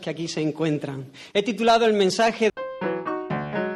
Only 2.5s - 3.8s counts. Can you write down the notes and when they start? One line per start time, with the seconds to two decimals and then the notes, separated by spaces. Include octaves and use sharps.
2.57 C5
2.81 E3 F#3
3.05 D#4 F#4 C#6
3.30 D2
3.53 F#3 G#3